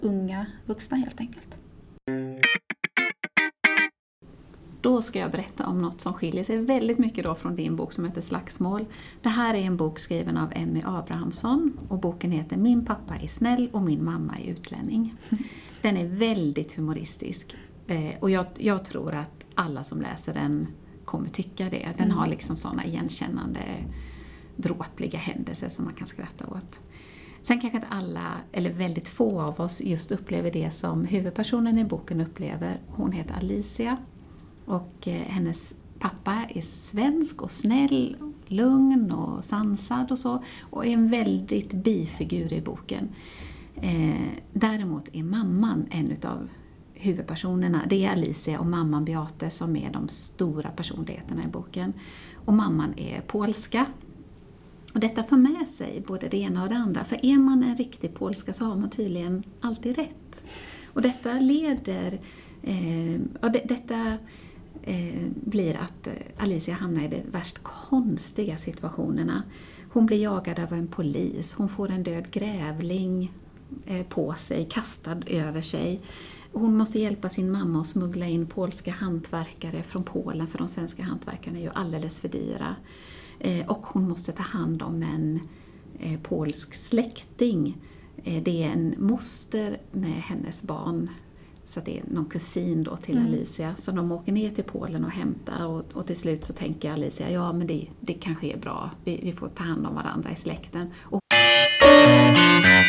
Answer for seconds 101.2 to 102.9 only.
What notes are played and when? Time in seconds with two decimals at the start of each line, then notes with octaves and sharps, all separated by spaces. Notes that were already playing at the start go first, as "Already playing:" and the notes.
101.32 D5 G#5 C7 D#7 F#7
101.82 D4 A#4 C#5 D#5
102.05 B2
102.36 F3 F#6 C#7 F7
102.64 F#2 G6 B6 D7